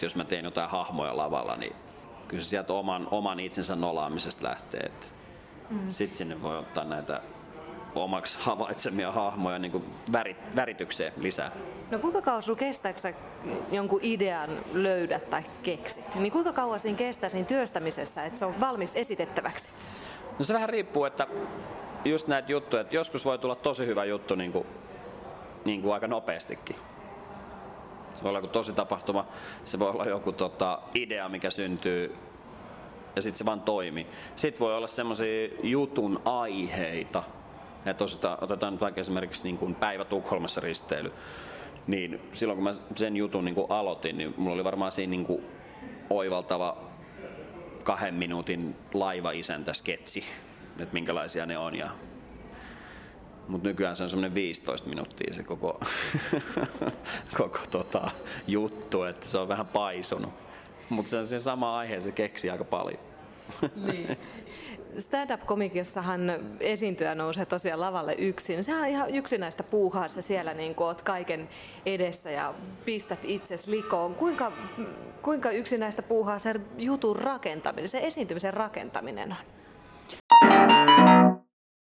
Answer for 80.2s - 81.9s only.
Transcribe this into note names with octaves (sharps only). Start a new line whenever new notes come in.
A#5
D3 G3 A#3
G5
D3 A#5
B5
F#3 B3
A#5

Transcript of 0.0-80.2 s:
Jos mä teen jotain hahmoja lavalla, niin kyllä se sieltä oman, oman itsensä nolaamisesta lähtee. Mm. Sitten sinne voi ottaa näitä omaksi havaitsemia hahmoja niin kuin värit, väritykseen lisää. No kuinka kauan sinulla kestää, sä jonkun idean löydät tai keksit? Niin kuinka kauan siinä kestää siinä työstämisessä, että se on valmis esitettäväksi? No se vähän riippuu, että just näitä juttuja, että joskus voi tulla tosi hyvä juttu niin kuin, niin kuin aika nopeastikin. Se voi olla joku tosi tapahtuma, se voi olla joku tota, idea, mikä syntyy ja sitten se vaan toimii. Sitten voi olla semmoisia jutun aiheita, että otetaan nyt vaikka esimerkiksi niin kuin päivä Tukholmassa risteily, niin silloin kun mä sen jutun niin kuin aloitin, niin mulla oli varmaan siinä niin kuin oivaltava kahden minuutin laiva-isäntä sketsi, että minkälaisia ne on. Ja... Mutta nykyään se on semmoinen 15 minuuttia se koko, koko tota, juttu, että se on vähän paisunut. Mutta se, se sama aihe se keksi aika paljon. Niin. Stand-up-komikissahan esiintyjä nousee tosiaan lavalle yksin. Sehän on ihan yksinäistä puuhaa se siellä, niin oot kaiken edessä ja pistät itses likoon. Kuinka, kuinka yksinäistä puuhaa se jutun rakentaminen, se esiintymisen rakentaminen on?